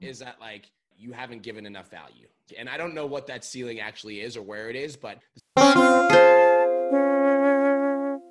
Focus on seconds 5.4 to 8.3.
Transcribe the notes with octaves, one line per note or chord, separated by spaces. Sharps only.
C4 C#4
C4 F4
G#4 C5 A5
C#4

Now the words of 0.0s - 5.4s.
is at like you haven't given enough value. And I don't know what that ceiling actually is or where it is, but the